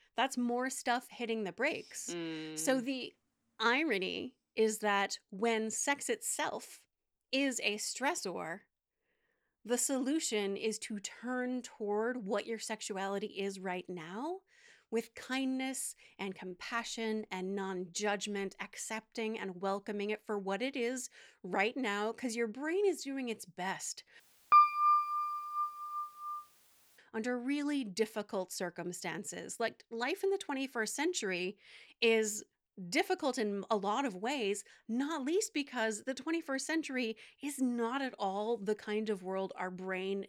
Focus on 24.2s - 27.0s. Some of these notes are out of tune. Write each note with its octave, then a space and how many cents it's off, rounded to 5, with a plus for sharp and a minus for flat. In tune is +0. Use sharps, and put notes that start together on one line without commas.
D6 +30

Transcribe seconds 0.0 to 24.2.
That's more stuff hitting the brakes. Mm. So the irony is that when sex itself is a stressor, the solution is to turn toward what your sexuality is right now with kindness and compassion and non judgment, accepting and welcoming it for what it is right now, because your brain is doing its best